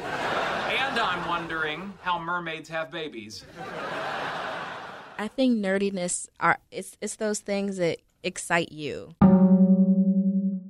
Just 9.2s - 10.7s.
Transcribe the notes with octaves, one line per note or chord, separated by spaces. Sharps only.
F#3 G3